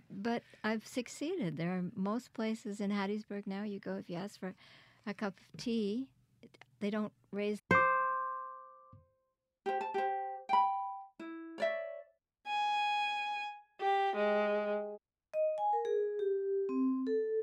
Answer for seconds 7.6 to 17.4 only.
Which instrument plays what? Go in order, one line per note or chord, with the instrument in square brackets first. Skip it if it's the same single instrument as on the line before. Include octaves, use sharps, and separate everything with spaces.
[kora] C5 [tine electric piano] C6 D6
[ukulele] G4 C5
A5
G4 C5
G5 B5
E4
C#5 D5 E5
[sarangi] G#5
G4
G#3
[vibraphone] D#5
G#5
A#4
G#4
G4
C4
A4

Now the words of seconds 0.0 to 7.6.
but I've succeeded. There are most places in Hattiesburg now. You go if you ask for a cup of tea, they don't raise